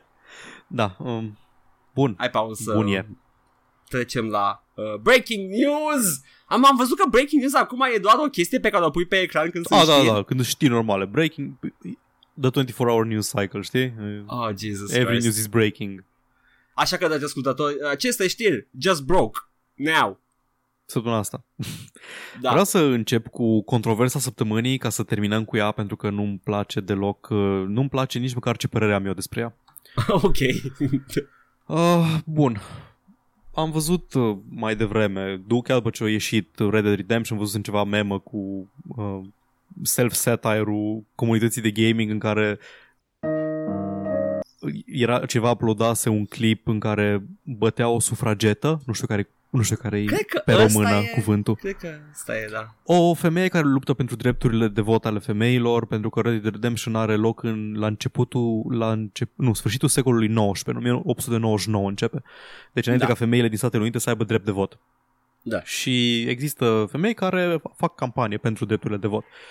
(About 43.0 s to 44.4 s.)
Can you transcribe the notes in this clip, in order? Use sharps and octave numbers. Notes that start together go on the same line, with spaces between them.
D#3 D#5
G2
D#5
C#4 C#5